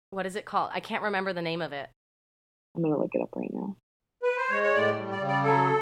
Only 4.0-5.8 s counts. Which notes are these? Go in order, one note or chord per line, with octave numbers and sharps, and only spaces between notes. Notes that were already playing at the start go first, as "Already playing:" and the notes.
B4
C5
G#3 C#5
C#5
A2 D5
G3
D5
C#3
D5
F#3 A4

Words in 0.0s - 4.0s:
What is it called? I can't remember the name of it. I'm gonna look it up right now.